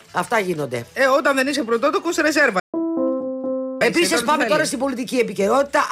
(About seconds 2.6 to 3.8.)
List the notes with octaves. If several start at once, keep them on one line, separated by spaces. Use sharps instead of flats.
E4
C4
C4
C4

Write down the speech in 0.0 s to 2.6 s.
Αυτά γίνονται. Ε, όταν δεν είσαι πρωτότοκος, ρεζέρβα.